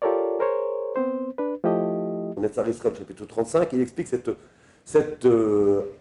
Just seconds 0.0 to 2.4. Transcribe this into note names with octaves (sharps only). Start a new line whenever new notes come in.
F4 G4 A4 A#4 C#5 D5
G#4 A#4 C5 C#5
B3 C4 C5
D4 B4
F3 A3 E4 G4 D#5